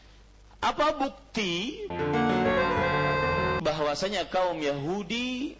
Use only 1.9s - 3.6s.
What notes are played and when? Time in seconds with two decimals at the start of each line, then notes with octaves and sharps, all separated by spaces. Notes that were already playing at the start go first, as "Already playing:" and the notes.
Already playing: F2 F3
1.99 D3
2.13 A#3 F#5
2.29 F#3
2.45 G1 C#5
2.57 G2 C5
2.69 B4
2.76 G1
2.82 C5
2.91 D3
3.07 E1
3.22 E2
3.38 F#3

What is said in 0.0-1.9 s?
Apa bukti